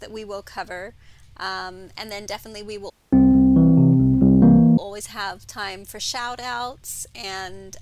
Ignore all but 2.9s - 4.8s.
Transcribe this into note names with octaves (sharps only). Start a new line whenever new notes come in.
C2 C4
C2
E3
C3
C2
C2
E3 A#3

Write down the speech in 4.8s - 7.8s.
always have time for shout outs and